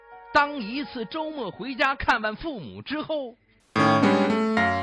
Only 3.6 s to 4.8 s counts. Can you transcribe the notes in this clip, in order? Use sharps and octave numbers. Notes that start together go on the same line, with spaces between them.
A2 D#3 C#4
G3 G#3 B3 C#4 D4
A3
F#2 F5 A#6